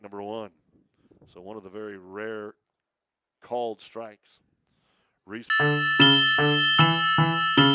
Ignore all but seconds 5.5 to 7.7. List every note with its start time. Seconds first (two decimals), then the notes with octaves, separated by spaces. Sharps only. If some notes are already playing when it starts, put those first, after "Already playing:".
Already playing: E6 A6 E7 G7
5.60 D3
6.00 C#3 E6 A6 E7 G7
6.38 D3
6.79 E3 E6 A6 E7 G7
7.18 E3
7.57 C#3 E6 A6 E7 G7